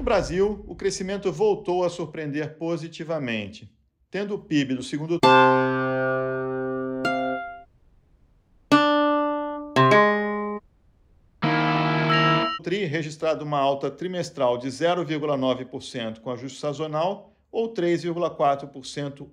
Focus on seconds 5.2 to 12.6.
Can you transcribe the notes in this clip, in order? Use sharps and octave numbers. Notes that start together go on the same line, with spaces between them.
C3 C5 A5
F5
D4
C3
G#3
D#3 A#3 E4
E6 A#6 F7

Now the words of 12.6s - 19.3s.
TRI registrado uma alta trimestral de 0,9% com ajuste sazonal ou 3,4%